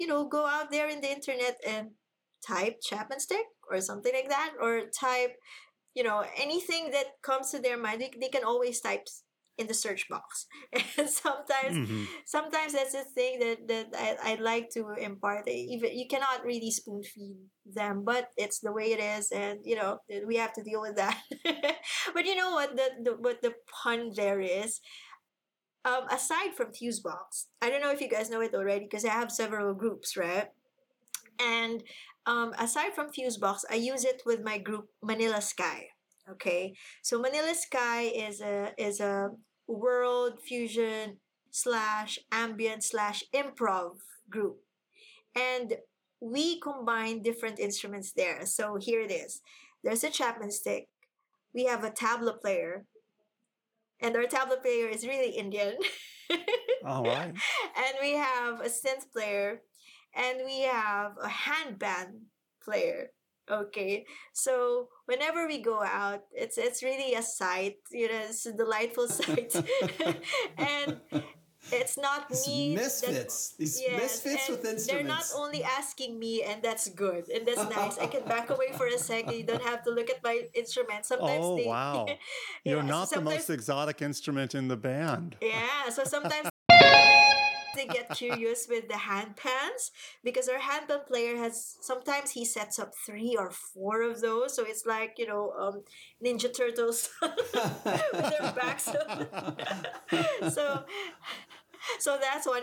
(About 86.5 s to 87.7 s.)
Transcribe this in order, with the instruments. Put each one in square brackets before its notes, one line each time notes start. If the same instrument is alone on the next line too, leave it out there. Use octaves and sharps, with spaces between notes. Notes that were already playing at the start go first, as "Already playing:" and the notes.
[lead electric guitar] F5
C#5
G#5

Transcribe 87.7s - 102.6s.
they get curious with the handpans because our handpan player has sometimes he sets up three or four of those, so it's like you know um, Ninja Turtles with their backs. so, so that's one.